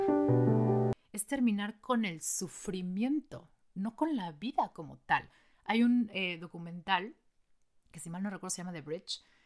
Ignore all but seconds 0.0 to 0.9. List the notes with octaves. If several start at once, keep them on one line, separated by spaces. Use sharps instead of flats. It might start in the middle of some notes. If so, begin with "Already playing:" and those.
Already playing: G4
D4
B2
A3
G4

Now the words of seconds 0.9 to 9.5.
es terminar con el sufrimiento, no con la vida como tal. Hay un eh, documental que si mal no recuerdo se llama The Bridge,